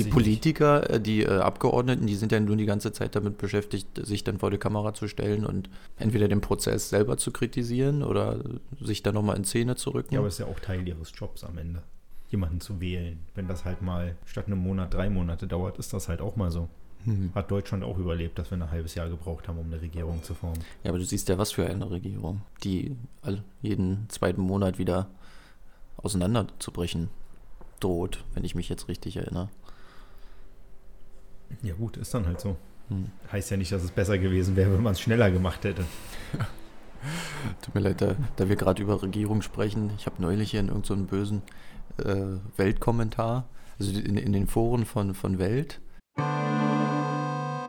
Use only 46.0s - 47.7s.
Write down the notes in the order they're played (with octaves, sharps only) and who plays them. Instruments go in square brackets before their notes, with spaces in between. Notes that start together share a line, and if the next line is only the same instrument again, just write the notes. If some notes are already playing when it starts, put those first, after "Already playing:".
[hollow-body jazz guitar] D3 [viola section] A3 D4 [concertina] B3 C5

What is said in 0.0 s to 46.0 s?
Politiker, äh, die äh, Abgeordneten, die sind ja nur die ganze Zeit damit beschäftigt, sich dann vor die Kamera zu stellen und entweder den Prozess selber zu kritisieren oder sich dann nochmal in Szene zu rücken. Ja, aber es ist ja auch Teil ihres Jobs am Ende, jemanden zu wählen. Wenn das halt mal statt einem Monat drei Monate dauert, ist das halt auch mal so. Hm. Hat Deutschland auch überlebt, dass wir ein halbes Jahr gebraucht haben, um eine Regierung zu formen. Ja, aber du siehst ja, was für eine Regierung, die jeden zweiten Monat wieder auseinanderzubrechen droht, wenn ich mich jetzt richtig erinnere. Ja gut, ist dann halt so. Hm. Heißt ja nicht, dass es besser gewesen wäre, wenn man es schneller gemacht hätte. Tut mir leid, da, da wir gerade über Regierung sprechen. Ich habe neulich hier in irgendeinem bösen äh, Weltkommentar, also in, in den Foren von, von Welt,